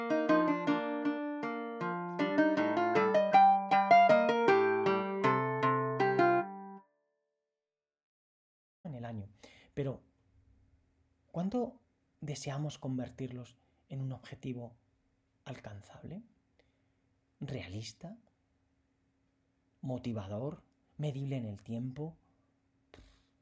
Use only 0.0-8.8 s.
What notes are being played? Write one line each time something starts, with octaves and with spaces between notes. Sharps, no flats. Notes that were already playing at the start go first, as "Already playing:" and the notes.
Already playing: A#3
D#4
F3 D#4
D4
A#3 D4
D4
A#3
F3
G3 D4
D#4
A2 D#4
F4
G3 A4
D#5
G3 G5
G3 G5
F5
A#3 D#5
A#4
A2 G4
G3
C3 A4
C3
G3 G4
F4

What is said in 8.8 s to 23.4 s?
en el año. Pero, ¿cuánto deseamos convertirlos en un objetivo alcanzable? ¿Realista? ¿Motivador? ¿Medible en el tiempo?